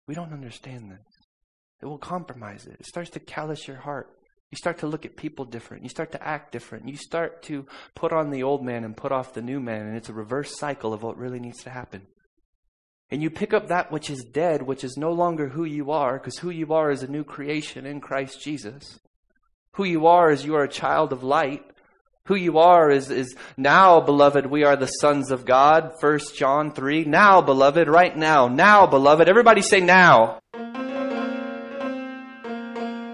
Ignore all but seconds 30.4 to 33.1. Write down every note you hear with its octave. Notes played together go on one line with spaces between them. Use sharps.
A#3
C4
C#4
C4
A#3
C4
C#4
C4
A#3
A#3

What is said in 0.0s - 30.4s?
We don't understand this. It will compromise it. It starts to callous your heart. You start to look at people different. You start to act different. You start to put on the old man and put off the new man, and it's a reverse cycle of what really needs to happen. And you pick up that which is dead, which is no longer who you are, because who you are is a new creation in Christ Jesus. Who you are is you are a child of light. Who you are is, is now, beloved, we are the sons of God. First John 3. Now, beloved, right now. Now, beloved. Everybody say now.